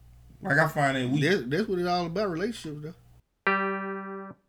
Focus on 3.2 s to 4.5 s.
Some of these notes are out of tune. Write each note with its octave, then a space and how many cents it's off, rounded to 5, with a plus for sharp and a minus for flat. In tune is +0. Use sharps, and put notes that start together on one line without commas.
G3 -20 G4 +0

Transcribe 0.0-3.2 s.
Like I find it weak. That's, that's what it's all about, relationships, though.